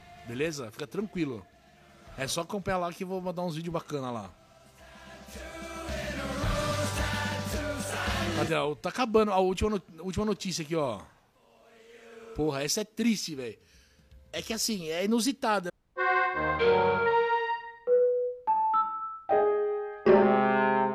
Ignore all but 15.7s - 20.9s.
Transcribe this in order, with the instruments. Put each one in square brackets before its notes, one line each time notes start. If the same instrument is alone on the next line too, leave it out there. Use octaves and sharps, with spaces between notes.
[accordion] F#4 C5
D#2 D#3 C5
[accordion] D2 G2 F#3 [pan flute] A#4
[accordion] A#5
[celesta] B4
A5
E6
[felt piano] G#4 D#5 G5
[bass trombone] C3 [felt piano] G#3 [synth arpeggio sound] F#4 G4 D5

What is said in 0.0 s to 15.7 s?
Beleza? Fica tranquilo. É só acompanhar lá que eu vou mandar uns vídeos bacana lá. Cadê? Tá acabando. A última, a última notícia aqui, ó. Porra, essa é triste, velho. É que assim, é inusitada.